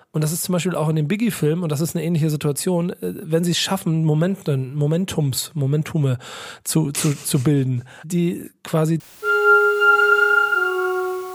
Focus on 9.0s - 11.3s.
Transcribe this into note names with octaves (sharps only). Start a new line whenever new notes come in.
G#4 F6
F#4